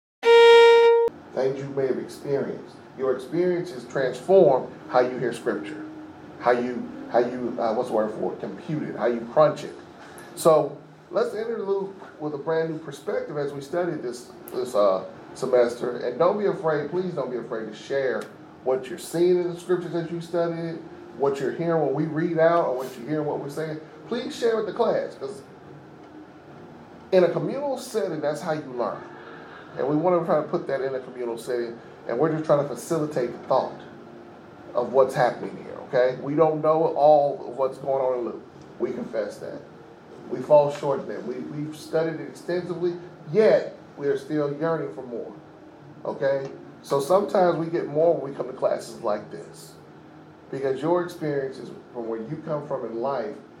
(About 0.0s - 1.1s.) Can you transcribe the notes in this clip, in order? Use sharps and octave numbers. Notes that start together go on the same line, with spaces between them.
A#4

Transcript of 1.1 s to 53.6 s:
things you may have experienced. Your experiences transform how you hear scripture, how you, how you, uh, what's the word for it, compute it, how you crunch it. So let's enter Luke with a brand new perspective as we study this, this uh, semester. And don't be afraid, please don't be afraid to share what you're seeing in the scriptures as you study it, what you're hearing when we read out, or what you're hearing what we're saying. Please share with the class because in a communal setting, that's how you learn. And we want to try to put that in a communal setting, and we're just trying to facilitate the thought of what's happening here, okay? We don't know all of what's going on in Luke. We confess that. We fall short of that. We, we've studied it extensively, yet we are still yearning for more, okay? So sometimes we get more when we come to classes like this. Because your experiences from where you come from in life